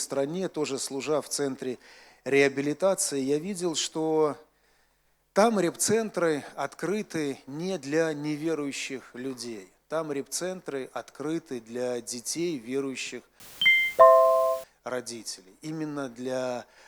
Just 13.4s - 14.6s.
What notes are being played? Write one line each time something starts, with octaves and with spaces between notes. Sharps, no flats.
C7 G7
C5 E5 C6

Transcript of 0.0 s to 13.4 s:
стране, тоже служа в центре реабилитации, я видел, что там репцентры открыты не для неверующих людей. Там репцентры открыты для детей верующих